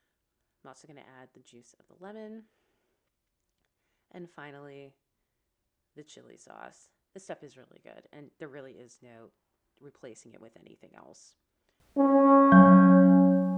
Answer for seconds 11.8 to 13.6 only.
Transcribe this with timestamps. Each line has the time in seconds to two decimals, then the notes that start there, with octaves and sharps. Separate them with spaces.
11.98 C#4
12.52 F#3